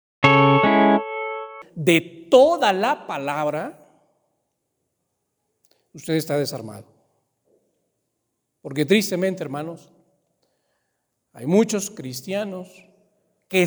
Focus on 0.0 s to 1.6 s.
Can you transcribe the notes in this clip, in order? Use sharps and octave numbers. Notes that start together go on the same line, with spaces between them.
C#3 A4 C#5
G#3 C#4 E4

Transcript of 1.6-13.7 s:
de toda la palabra, usted está desarmado. Porque tristemente, hermanos, hay muchos cristianos que